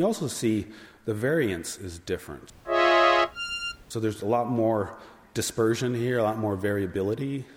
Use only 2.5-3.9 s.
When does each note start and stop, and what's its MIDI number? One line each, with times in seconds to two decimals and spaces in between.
2.67 3.23 65
2.67 3.23 68
2.67 3.23 73
2.67 3.23 75
2.67 3.23 76
3.35 3.71 89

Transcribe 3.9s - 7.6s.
So there's a lot more dispersion here, a lot more variability.